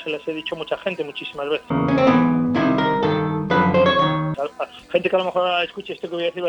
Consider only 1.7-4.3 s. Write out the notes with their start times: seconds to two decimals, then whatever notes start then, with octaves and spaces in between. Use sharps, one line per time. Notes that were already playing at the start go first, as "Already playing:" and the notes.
Already playing: E2 C#3 E3 A#3
1.88 C#4
1.98 C4
2.07 G#2 E3 B3
2.54 C2 C3 D#3 E4
2.78 A#4
3.03 G2 D#3 A4
3.50 F#2 D3 F3 B4
3.74 C5
3.86 C#5
3.99 D#2 D#3 C#5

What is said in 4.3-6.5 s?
A, a gente que a lo mejor ahora escuche esto que voy a decir va